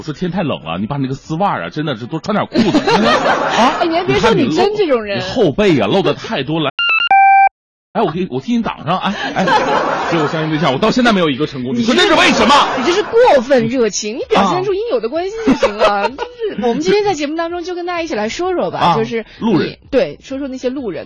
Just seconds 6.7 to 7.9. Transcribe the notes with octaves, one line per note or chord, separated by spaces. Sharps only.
F6
E6
F6
G5